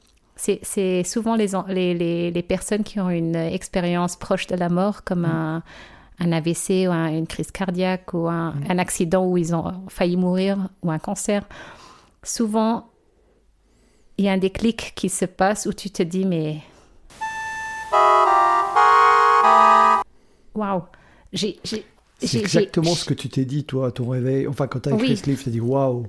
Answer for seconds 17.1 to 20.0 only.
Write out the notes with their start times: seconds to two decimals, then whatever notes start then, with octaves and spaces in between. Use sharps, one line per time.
17.21 A5
17.92 F#4 G#4 D#5 E5 B5
18.25 F4 G4 A#5
18.76 G#4 A#4 F#5 G#5 C6 C#6
19.43 A3 G4 G#5 A#5 B5 D#6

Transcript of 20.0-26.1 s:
waouh, j'ai. C'est exactement ce que tu t'es dit, toi, à ton réveil. Enfin, quand tu as écrit ce livre, tu t'es dit waouh.